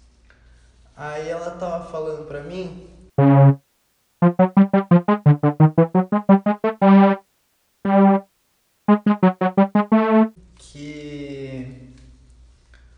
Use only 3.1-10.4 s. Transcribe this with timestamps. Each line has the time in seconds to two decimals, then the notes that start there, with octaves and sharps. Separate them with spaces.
3.18 C#3
4.22 F3
4.39 F#3
4.57 G3
4.73 G3
4.91 F3
5.08 G#3
5.26 D3
5.43 D3
5.60 D#3
5.78 E3
5.95 F#3
6.12 G#3
6.29 G3
6.46 G#3
6.64 A3
6.82 G3
7.85 G3
8.88 G#3
9.06 G#3
9.23 F#3
9.41 F#3
9.57 G3
9.75 G#3
9.92 A3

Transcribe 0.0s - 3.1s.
Aí ela tava falando pra mim